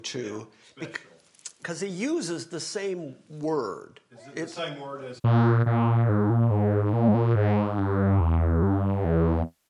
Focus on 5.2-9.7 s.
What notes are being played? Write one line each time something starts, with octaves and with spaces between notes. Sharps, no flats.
A#2
A#2
G#2
A#2
G#2
A#2
G#2
A#2
G#2
G2
E2
G2
E2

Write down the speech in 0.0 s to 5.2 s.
to, Special. because he uses the same word. Is it the same word as